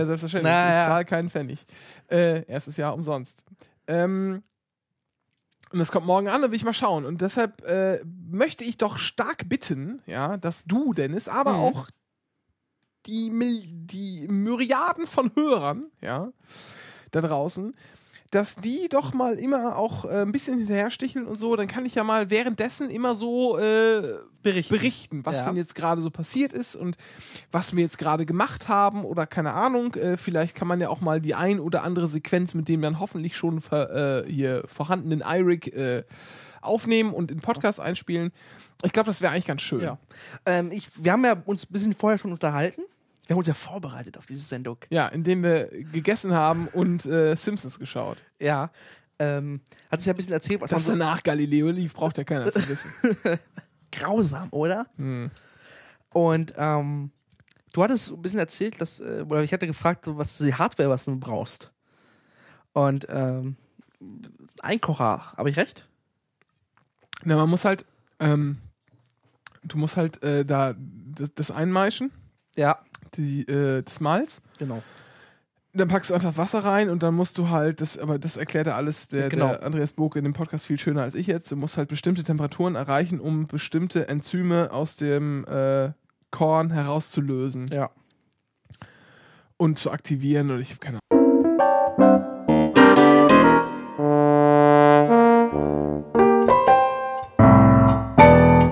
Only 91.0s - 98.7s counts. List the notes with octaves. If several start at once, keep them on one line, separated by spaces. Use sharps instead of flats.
C4 C#4 E4 A#4
E4
C#5 D5 G5 A5
G3 C4 D4 C5 E5 F#5
D#2
G2 G3 A3 C4 A#4
D3 B3 G4 D5
E1 G#3 C#4 C5
A#4
D3
A#3
D2
A#3 G4
C5 B5
C5 G5
C2 A2
E1 B3 D5 A5 C#7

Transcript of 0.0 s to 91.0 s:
Ja, selbstverständlich. Na, ich zahle keinen Pfennig. Äh, erstes Jahr umsonst. Ähm, und das kommt morgen an, da will ich mal schauen. Und deshalb äh, möchte ich doch stark bitten, ja, dass du, Dennis, aber Mhm. auch die, Mil die Myriaden von Hörern, ja, da draußen, dass die doch mal immer auch äh, ein bisschen hinterher sticheln und so, dann kann ich ja mal währenddessen immer so äh, Berichten. berichten, was Ja. denn jetzt gerade so passiert ist und was wir jetzt gerade gemacht haben oder keine Ahnung. Äh, vielleicht kann man ja auch mal die ein oder andere Sequenz mit dem dann hoffentlich schon ver, äh, hier vorhandenen IRIC äh, aufnehmen und in Podcast einspielen. Ich glaube, das wäre eigentlich ganz schön. Ja. Ähm, ich, wir haben ja uns ein bisschen vorher schon unterhalten. Wir haben uns ja vorbereitet auf diese Sendung. Ja, indem wir gegessen haben und äh, Simpsons geschaut. Ja. Ähm, hat sich ja ein bisschen erzählt, was Was man so danach Galileo lief, braucht ja keiner zu wissen. grausam, oder? Hm. Und ähm, du hattest ein bisschen erzählt, dass, äh, oder ich hatte gefragt, was die Hardware, was du brauchst. Und ähm, ein Kocher, habe ich recht? Na, man muss halt, ähm, du musst halt äh, da das, das einmeischen, Ja, die, äh, das Malz. genau. Dann packst du einfach Wasser rein und dann musst du halt, das, aber das erklärt ja alles der, Genau. der Andreas Boke in dem Podcast viel schöner als ich jetzt. Du musst halt bestimmte Temperaturen erreichen, um bestimmte Enzyme aus dem äh, Korn herauszulösen Ja. und zu aktivieren oder ich habe keine